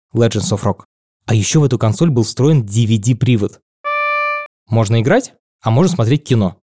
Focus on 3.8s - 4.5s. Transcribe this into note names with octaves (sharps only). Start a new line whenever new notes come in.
D5